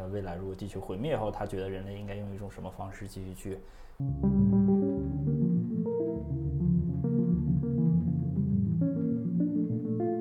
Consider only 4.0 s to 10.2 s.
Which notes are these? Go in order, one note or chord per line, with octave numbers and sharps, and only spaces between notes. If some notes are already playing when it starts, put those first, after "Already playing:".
Already playing: C#3
C#2
G3
A2
G3
G4
C#4
D2
D3
A#3
F3
A#2
A3
A#4
E4
D2
C#3
D2
F3
E2
C#3
A#3
F3
D2
C#3
A#3
E3
F2
C#3
F2
G3
A2
E3
C#4
A#3
A#2
F3
D4
A3
A#2
A3
F4